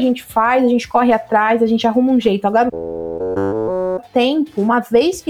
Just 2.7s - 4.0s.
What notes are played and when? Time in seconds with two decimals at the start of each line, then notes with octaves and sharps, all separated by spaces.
2.72 E2
3.19 F#2
3.36 G2
3.53 A2
3.68 F#3